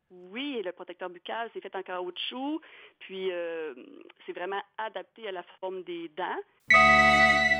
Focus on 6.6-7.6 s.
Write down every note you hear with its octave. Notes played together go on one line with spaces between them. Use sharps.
D2 E5 F#5 D#6 B6 C#7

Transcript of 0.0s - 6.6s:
Oui, et le protecteur buccal, c'est fait en caoutchouc, puis euh, c'est vraiment adapté à la forme des dents.